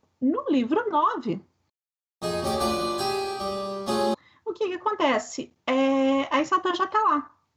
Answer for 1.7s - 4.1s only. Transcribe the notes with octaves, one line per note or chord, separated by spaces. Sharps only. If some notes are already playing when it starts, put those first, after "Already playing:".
F2 D#4 G#4
D2 C#4 G4 D6
D4 F4 B4 D5
G4 G#4 G5 G#5
G3
A3 C#4 F4 G#4